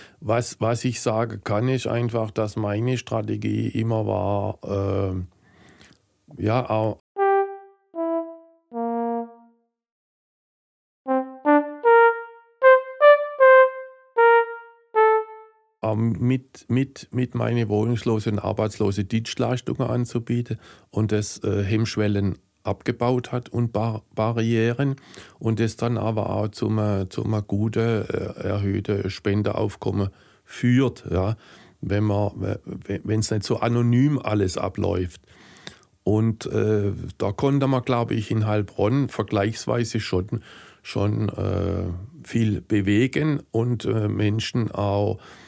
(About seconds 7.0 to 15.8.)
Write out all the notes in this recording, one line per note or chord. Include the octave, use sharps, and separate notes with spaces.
G4
E4
A#3
C4
D4
A#4
C5
D5
C5
A#4
A4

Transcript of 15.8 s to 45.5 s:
auch, mit, mit, mit meine wohnungslose und arbeitslose Dienstleistungen anzubieten und das äh, Hemmschwellen abgebaut hat und Bar Barrieren und das dann aber auch zum, zum guten, äh, erhöhten Spendeaufkommen führt. Ja wenn man, wenn es nicht so anonym alles abläuft. Und äh, da konnte man, glaube ich, in Heilbronn vergleichsweise schon, schon äh, viel bewegen und äh, Menschen auch